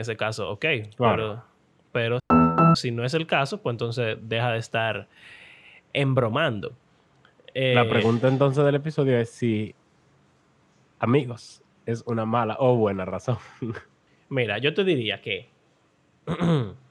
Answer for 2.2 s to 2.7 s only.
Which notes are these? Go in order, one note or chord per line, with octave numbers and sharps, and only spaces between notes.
E2 E6
E3 E6